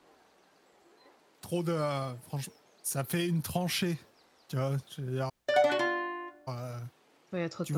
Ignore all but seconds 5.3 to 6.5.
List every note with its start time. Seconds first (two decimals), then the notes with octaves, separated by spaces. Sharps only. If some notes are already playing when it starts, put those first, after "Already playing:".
5.48 D5
5.56 F#5
5.64 D4
5.72 F#4
5.79 F4